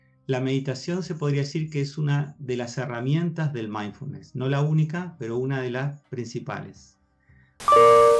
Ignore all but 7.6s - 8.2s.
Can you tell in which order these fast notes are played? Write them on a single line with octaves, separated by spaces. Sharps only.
D6 D5 A#4